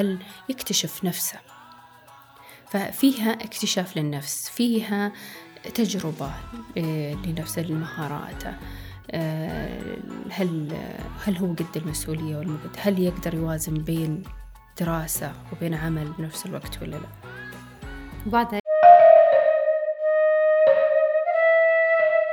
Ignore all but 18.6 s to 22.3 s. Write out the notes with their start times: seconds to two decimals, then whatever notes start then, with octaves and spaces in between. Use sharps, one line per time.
18.66 D#5
18.83 F5
18.99 E5
19.16 D5
19.32 C#5
20.00 D#5
20.67 C#5
21.25 F5
21.33 E5
21.99 D#5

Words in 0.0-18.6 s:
هل يكتشف نفسه؟ ففيها اكتشاف للنفس فيها تجربة آه، لنفس المهارات آه، هل هل هو قد المسؤولية ولا قد هل يقدر يوازن بين دراسة وبين عمل بنفس الوقت ولا لا؟ وبعدها